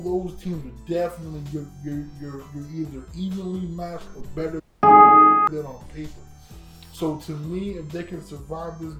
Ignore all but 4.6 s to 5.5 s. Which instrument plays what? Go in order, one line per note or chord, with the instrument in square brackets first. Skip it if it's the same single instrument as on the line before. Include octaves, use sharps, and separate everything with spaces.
[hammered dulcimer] G#4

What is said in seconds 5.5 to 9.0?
than on paper. So to me, if they can survive this